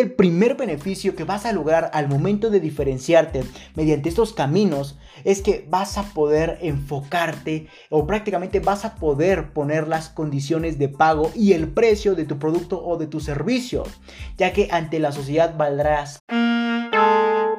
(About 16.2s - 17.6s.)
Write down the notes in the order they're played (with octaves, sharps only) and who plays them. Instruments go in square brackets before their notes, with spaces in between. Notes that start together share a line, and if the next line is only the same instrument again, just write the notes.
[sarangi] A#3
[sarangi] G#3 [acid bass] A4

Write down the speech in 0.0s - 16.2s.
el primer beneficio que vas a lograr al momento de diferenciarte mediante estos caminos es que vas a poder enfocarte o prácticamente vas a poder poner las condiciones de pago y el precio de tu producto o de tu servicio, ya que ante la sociedad valdrás